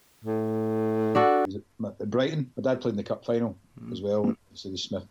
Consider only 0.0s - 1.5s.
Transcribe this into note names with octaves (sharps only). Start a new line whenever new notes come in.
A2
D4 F#4 A4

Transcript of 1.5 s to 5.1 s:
was at, at Brighton. My dad played in the cup final as well. So the Smith